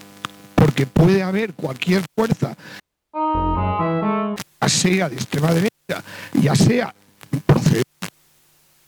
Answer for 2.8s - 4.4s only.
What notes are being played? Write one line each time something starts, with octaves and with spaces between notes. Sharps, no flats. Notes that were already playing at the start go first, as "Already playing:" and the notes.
D#4
F1
F#2 G#3
E3 E5
G#3 A3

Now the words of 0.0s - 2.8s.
porque puede haber cualquier fuerza,